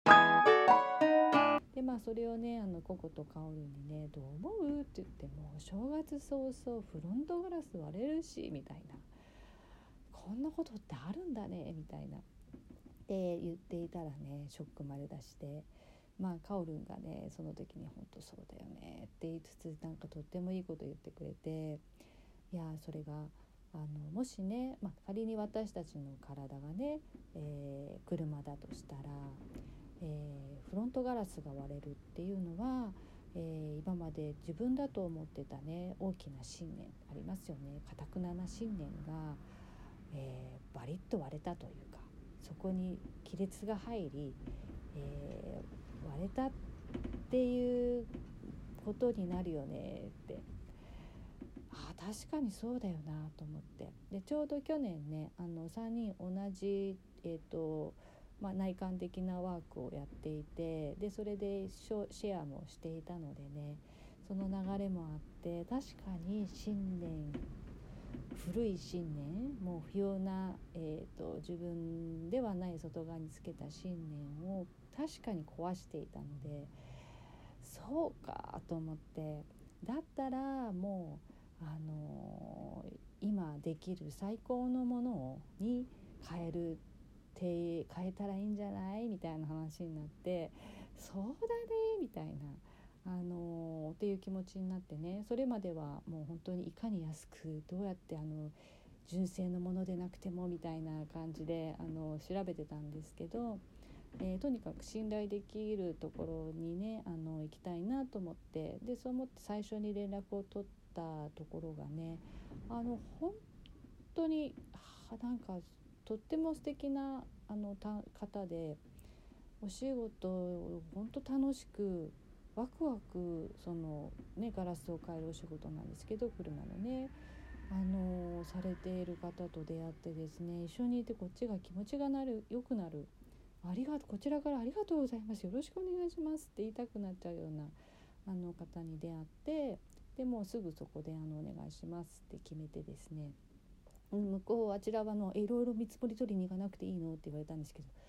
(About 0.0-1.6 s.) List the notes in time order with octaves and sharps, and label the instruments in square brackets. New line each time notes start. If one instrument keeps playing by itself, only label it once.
[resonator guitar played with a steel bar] E3 G#3 B3 [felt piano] G#5 D#6 G#6
[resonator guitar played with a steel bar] F#4 A4 D5
[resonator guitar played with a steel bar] C#5 [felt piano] F#5 B5
[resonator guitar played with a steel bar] D#4
A2 D4 G#5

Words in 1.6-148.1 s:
でまあそれをねあのココとカオルにね「どう思う?」って言っても「正月早々フロントガラス割れるし」みたいな「こんなことってあるんだね」みたいな。って言っていたらねショックまで出して。まあカオルンがねその時に「本当そうだよね」って言いつつなんかとってもいいこと言ってくれていやそれがあのもしね、まあ、仮に私たちの体がね、えー、車だとしたら、えー、フロントガラスが割れるっていうのは、えー、今まで自分だと思ってたね大きな信念ありますよね。かたくなな信念が、え、バリッと割れたというかそこに亀裂が入り、え、割れたっていうことになるよねって確かにそうだよなと思って。でちょうど去年ねあの3人同じ、えーと まあ、内観的なワークをやっていてでそれでシェアもしていたのでねその流れもあって確かに信念古い信念もう不要な、えーと、自分ではない外側につけた信念を確かに壊していたのでそうかと思って。だったらもう、あの、今できる最高のものに変える変えたらいいんじゃない？みたいな話になってそうだねみたいな。あのっていう気持ちになってねそれまではもう本当にいかに安くどうやってあの純正のものでなくてもみたいな感じであの調べてたんですけど、えー、とにかく信頼できるところにねあの行きたいなと思ってでそう思って最初に連絡を取ったところがねあの本当になんかとっても素敵なあの方でお仕事を本当楽しくワクワクそのねガラスを変えるお仕事なんですけど車のねあのされている方と出会ってですね一緒にいてこっちが気持ちがなる良くなるありがとうこちらからありがとうございますよろしくお願いしますって言いたくなっちゃうようなあの方に出会ってでもすぐそこであのお願いしますって決めてですね向こうあちらはのいろいろ見積もり取りに行かなくていいのって言われたんですけど